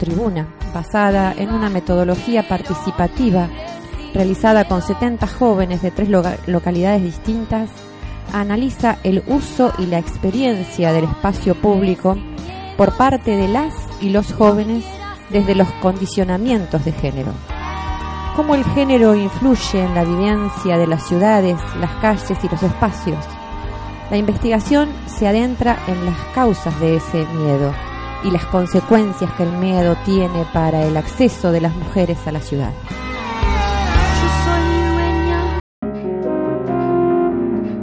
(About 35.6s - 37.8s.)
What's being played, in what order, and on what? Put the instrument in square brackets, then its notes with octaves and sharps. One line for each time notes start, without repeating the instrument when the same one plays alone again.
[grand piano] C#2
F#3
[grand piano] C4 [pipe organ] D#4
[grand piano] C3
[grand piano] C2 [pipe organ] F4
[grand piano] F3
C2
A#2
G#2